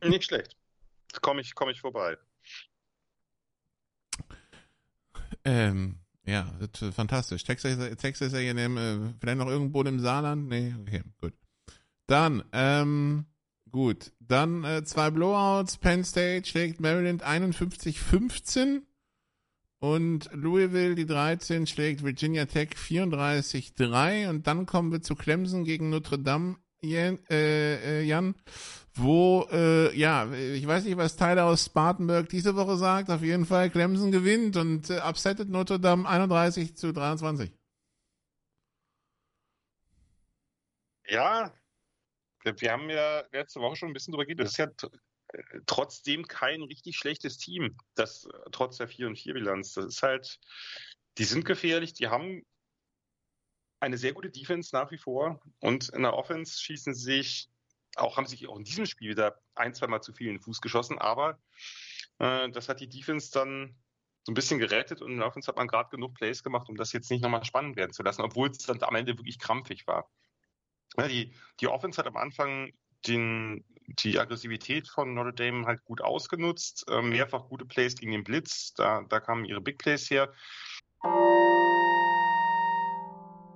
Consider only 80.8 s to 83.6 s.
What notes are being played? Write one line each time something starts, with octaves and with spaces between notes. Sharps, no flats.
F3 G3 A#5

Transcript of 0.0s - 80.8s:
nicht schlecht. Komme ich, komm ich vorbei. Ähm, ja, fantastisch. Texas, Texas A&M, äh, vielleicht noch irgendwo im Saarland? Nee, okay, gut. Dann, ähm, Gut, dann äh, zwei Blowouts. Penn State schlägt Maryland 51-15 und Louisville, die 13, schlägt Virginia Tech 34-3 und dann kommen wir zu Clemson gegen Notre Dame. Jan, äh, äh, Jan wo, äh, ja, ich weiß nicht, was Tyler aus Spartanburg diese Woche sagt. Auf jeden Fall, Clemson gewinnt und äh, upsettet Notre Dame 31 zu 23. Ja, wir haben ja letzte Woche schon ein bisschen drüber geredet. Das ist ja trotzdem kein richtig schlechtes Team, das trotz der 4 und 4 Bilanz. Das ist halt, die sind gefährlich, die haben eine sehr gute Defense nach wie vor und in der Offense schießen sich auch haben sich auch in diesem Spiel wieder ein, zweimal zu viel in den Fuß geschossen, aber äh, das hat die Defense dann so ein bisschen gerettet und in der Offense hat man gerade genug Plays gemacht, um das jetzt nicht nochmal spannend werden zu lassen, obwohl es dann am Ende wirklich krampfig war. Ja, die, die Offense hat am Anfang den, die Aggressivität von Notre Dame halt gut ausgenutzt, äh, mehrfach gute Plays gegen den Blitz, da, da kamen ihre Big Plays her.